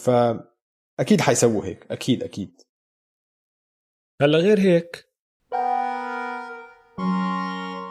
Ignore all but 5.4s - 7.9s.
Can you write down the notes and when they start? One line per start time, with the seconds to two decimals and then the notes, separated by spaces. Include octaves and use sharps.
5.52 B3 A#4 B4 F#5 G5
6.98 F#3 C#4 A#4 C6 C#6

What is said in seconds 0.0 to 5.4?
فأكيد حيسووا هيك. أكيد أكيد. هلا غير هيك